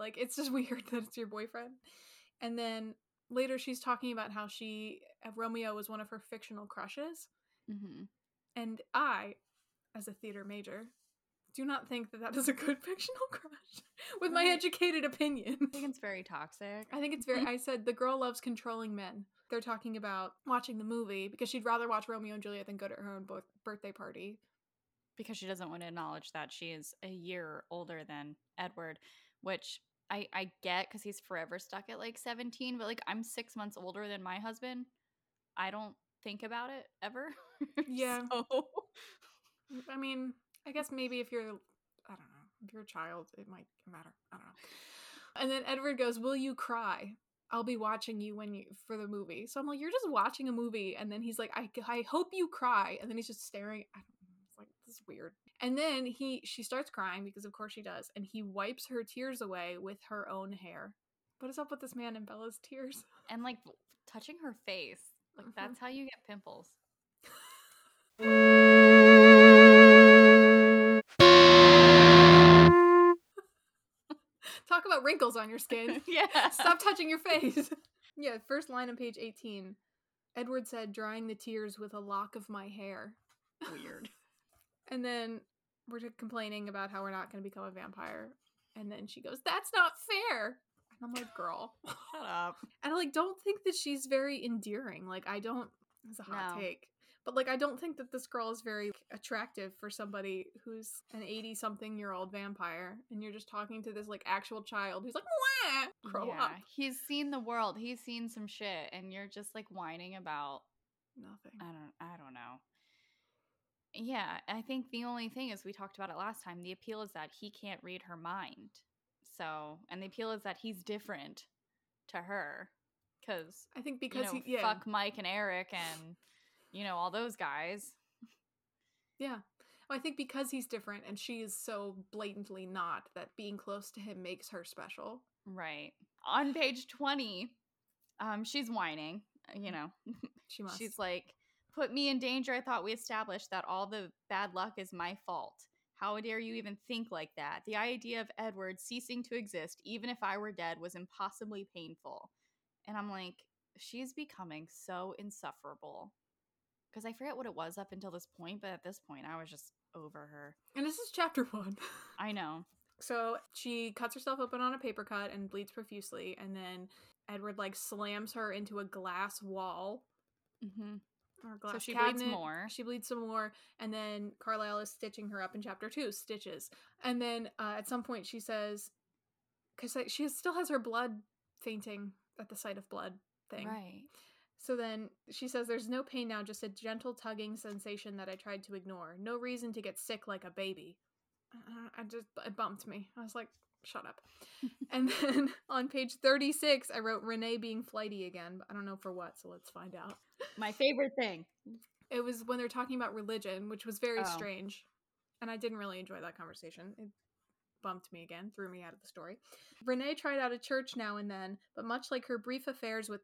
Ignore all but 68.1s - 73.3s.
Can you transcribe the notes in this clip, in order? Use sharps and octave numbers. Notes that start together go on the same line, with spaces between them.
A3 C#5
E2 F4 C#5